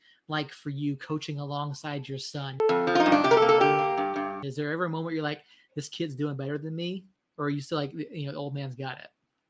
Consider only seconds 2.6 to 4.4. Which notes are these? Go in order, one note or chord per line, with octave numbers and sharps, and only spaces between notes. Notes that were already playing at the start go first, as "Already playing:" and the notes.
Already playing: A4
F2
F3
F4
D#4
G2
D4
C3 G4
A#4
A4
A#3
A4
D3 G4
A#3
G2
G2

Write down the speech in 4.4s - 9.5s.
Is there ever a moment you're like, this kid's doing better than me, or are you still like, you know, old man's got it?